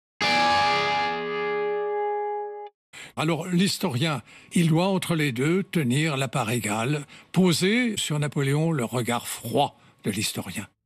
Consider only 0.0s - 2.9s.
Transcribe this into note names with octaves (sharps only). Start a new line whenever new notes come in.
G#4 D5